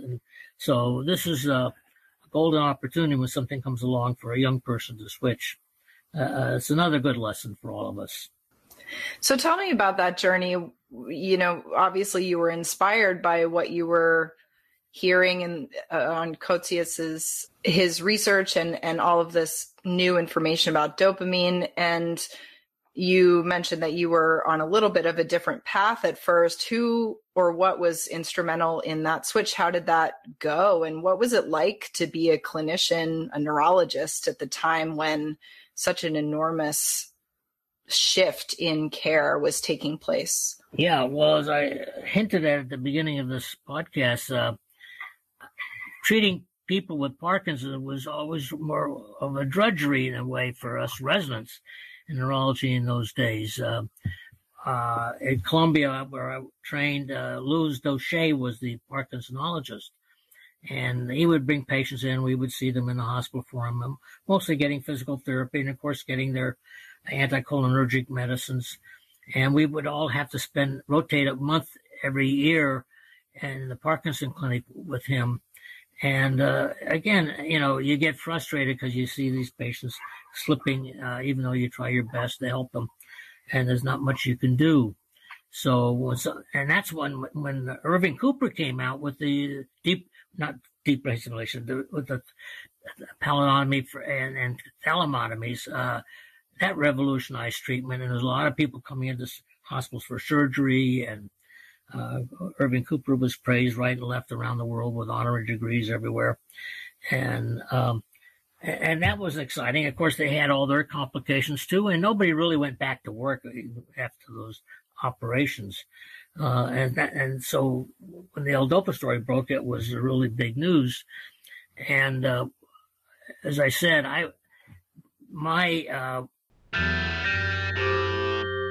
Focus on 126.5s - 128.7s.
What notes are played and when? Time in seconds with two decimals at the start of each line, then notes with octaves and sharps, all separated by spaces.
126.74 E2 F#3 A3 B3 F6 G6 A6
127.24 F#2 G3 G6 A#6
127.77 A2 G4 C5 D6
128.32 G7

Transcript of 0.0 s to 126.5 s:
And so this is, a golden opportunity when something comes along for a young person to switch. Uh, uh, it's another good lesson for all of us. So tell me about that journey. You know, obviously you were inspired by what you were hearing and uh, on Cotzias's his research and and all of this new information about dopamine and you mentioned that you were on a little bit of a different path at first. Who or what was instrumental in that switch? How did that go? And what was it like to be a clinician, a neurologist at the time when such an enormous shift in care was taking place? Yeah, well, as I hinted at at the beginning of this podcast, uh, treating people with Parkinson's was always more of a drudgery in a way for us residents in neurology in those days. Uh, uh, at Columbia, where I trained, uh, Lewis Doshay was the Parkinsonologist. And he would bring patients in. We would see them in the hospital for them, mostly getting physical therapy and, of course, getting their anticholinergic medicines. And we would all have to spend, rotate a month every year in the Parkinson clinic with him and uh, again, you know, you get frustrated because you see these patients slipping, uh, even though you try your best to help them, and there's not much you can do. So, and that's when when Irving Cooper came out with the deep, not deep brain stimulation, with the pallidotomy for, and, and thalamotomies. Uh, that revolutionized treatment, and there's a lot of people coming into hospitals for surgery and uh, Irving Cooper was praised right and left around the world with honorary degrees everywhere, and um, and that was exciting. Of course, they had all their complications too, and nobody really went back to work after those operations. Uh, and that, and so when the L-DOPA story broke, it was really big news. And uh, as I said, I my uh,